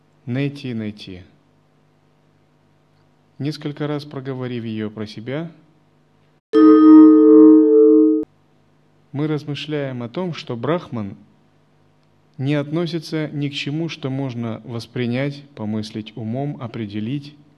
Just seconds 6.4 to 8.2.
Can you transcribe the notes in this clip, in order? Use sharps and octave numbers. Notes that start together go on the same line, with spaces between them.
D#4 A4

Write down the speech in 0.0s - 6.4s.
найти, найти. Несколько раз проговорив ее про себя,